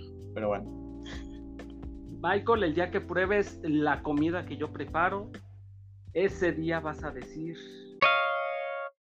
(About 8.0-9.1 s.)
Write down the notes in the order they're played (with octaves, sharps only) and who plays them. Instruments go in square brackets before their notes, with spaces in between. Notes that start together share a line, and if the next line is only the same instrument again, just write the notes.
[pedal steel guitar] C#5 D#5 F5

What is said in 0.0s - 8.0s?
Pero bueno. Michael, el día que pruebes la comida que yo preparo, ese día vas a decir.